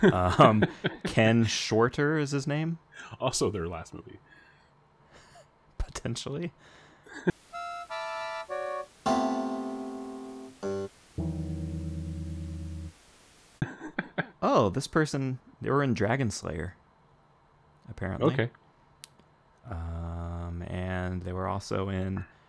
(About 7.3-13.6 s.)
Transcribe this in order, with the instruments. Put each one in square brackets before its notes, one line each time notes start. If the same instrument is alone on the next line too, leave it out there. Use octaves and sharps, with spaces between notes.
[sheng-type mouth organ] F5 E6
E5 A5 B5 D6 E6 F6
F#4 C#5 D5
[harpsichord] C3 A3 B3 F4 G4 B4
G2
[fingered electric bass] E2 D#3 E3 F#3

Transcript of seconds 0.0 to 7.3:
Um, Ken Shorter is his name, Also, their last movie. Potentially.